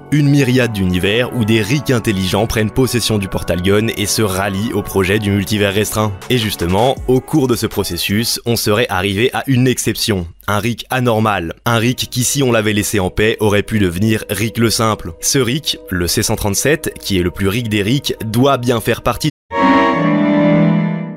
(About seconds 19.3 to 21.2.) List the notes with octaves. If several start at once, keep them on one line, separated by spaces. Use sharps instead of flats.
G3 C4 C#4 E4 A#4 C#5
E3 G3 G#3 A#3 D4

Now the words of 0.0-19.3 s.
Une myriade où des Rick intelligents prennent possession du portal gun et se rallient au projet du multivers restreint. Et justement, au cours de ce processus, on serait arrivé à une exception. Un Rick anormal. Un Rick qui, si on l'avait laissé en paix, aurait pu devenir Rick le simple. Ce Rick, le C137, qui est le plus Rick des Rick, doit bien faire partie